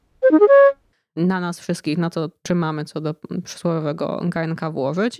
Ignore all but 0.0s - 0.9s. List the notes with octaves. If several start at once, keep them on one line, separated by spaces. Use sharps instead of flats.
C5
D#4
G#4
C#5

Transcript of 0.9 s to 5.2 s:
na nas wszystkich, na to, czy mamy co do przysłowiowego garnka włożyć.